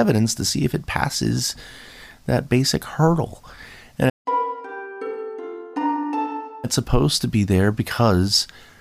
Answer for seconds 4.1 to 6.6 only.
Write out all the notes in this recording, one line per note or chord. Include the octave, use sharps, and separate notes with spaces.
A#4 B5
G4
A4
F4
D4 A#5
A4 A5